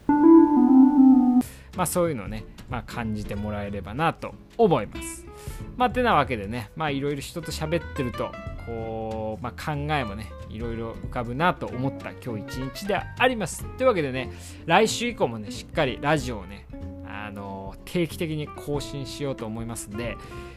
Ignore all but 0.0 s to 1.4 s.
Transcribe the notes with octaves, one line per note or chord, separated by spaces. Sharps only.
D4
E4
D4
B3
C4
D4
C4
B3